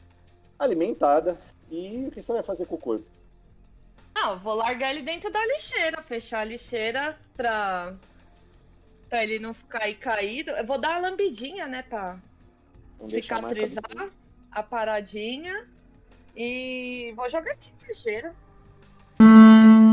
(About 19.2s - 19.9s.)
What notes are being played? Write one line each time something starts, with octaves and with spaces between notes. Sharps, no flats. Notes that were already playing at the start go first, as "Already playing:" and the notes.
Already playing: A3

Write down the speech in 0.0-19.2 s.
Alimentada. E o que você vai fazer com o corpo? Não, eu vou largar ele dentro da lixeira, fechar a lixeira pra, pra ele não ficar aí caído. Eu vou dar a lambidinha, né, pra Vamos cicatrizar a paradinha. E vou jogar aqui na lixeira.